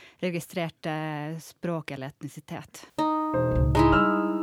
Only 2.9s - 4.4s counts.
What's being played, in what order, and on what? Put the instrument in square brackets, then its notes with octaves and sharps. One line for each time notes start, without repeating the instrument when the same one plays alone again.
[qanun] D#4
[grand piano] E1 C5
[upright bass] C#2 A2
[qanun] G#3 D#4 E4 [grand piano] A#5
[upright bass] G3 [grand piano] E6 F6